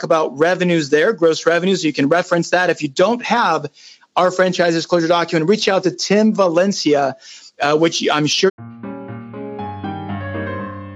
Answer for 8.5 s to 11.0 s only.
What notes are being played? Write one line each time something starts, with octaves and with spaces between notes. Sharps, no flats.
A#2
G3 C#4
A#2
G#3 C#4
G2 G#5
D#3 G3 G5
G2 F5
C#5
G3 A#3 D#4 C#5
C5
G2